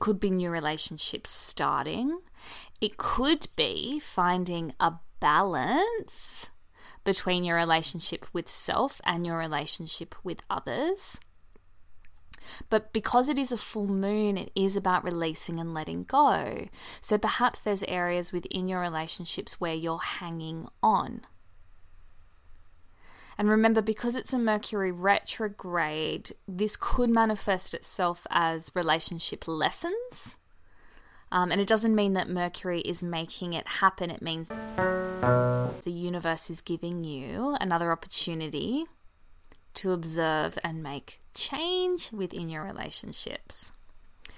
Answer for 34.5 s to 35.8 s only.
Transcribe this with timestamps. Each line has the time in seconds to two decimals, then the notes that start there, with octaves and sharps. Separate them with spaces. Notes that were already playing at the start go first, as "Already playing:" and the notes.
Already playing: A3 D5
34.78 F#3
35.23 B2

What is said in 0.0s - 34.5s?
could be new relationships starting. It could be finding a balance between your relationship with self and your relationship with others. But because it is a full moon, it is about releasing and letting go. So perhaps there's areas within your relationships where you're hanging on. And remember, because it's a Mercury retrograde, this could manifest itself as relationship lessons. Um, and it doesn't mean that Mercury is making it happen, it means